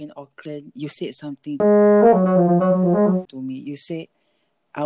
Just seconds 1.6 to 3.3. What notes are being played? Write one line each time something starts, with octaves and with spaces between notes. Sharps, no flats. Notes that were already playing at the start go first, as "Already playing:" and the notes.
Already playing: G#3
A#3
F#3
F#3
F3
F3
F#3
F#3
F3
G#3
F#3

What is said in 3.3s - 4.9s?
to me. You said, I